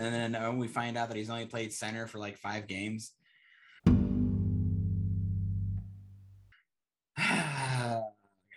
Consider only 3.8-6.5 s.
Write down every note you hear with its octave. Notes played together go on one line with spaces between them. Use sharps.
G1 E2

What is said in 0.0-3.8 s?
And then uh, we find out that he's only played center for like five games.